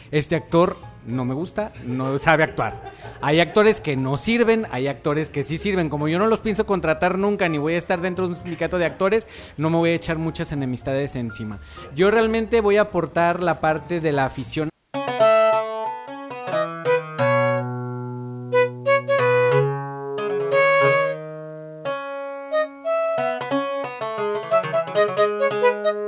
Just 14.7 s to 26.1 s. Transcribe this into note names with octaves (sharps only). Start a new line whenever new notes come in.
C#4
B3
A3 E5
A3
B3
C#4
B3
F#3
E3 D#5
D#3 B4
B2 C#5
B4
C#5
C#5
B2 B4
C#3
G#3
F#3
E3
D#3 C#5
C#3
D#3
C#4
D#5
E5
B3
B3
C#4
B3
A3
G#3
A3
E3
F#3 E5
D#3
E3 E5
F#3
G#3 D#5
F#3
G#3 D#5
C#5
G#3
B4
D#5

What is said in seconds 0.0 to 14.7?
este actor no me gusta, no sabe actuar. Hay actores que no sirven, hay actores que sí sirven. Como yo no los pienso contratar nunca, ni voy a estar dentro de un sindicato de actores, no me voy a echar muchas enemistades encima. Yo realmente voy a aportar la parte de la afición